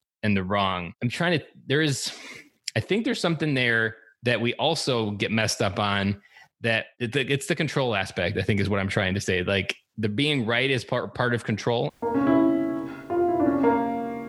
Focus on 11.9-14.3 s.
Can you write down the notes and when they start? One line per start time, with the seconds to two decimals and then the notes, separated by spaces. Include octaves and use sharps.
12.02 A#3
12.14 C#4
12.27 E4
13.10 F4
13.28 E4
13.40 D4
13.46 C#4
13.63 A#3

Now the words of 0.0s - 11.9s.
and the wrong. I'm trying to, there is, I think there's something there that we also get messed up on that it's the control aspect, I think is what I'm trying to say. Like the being right is part, part of control.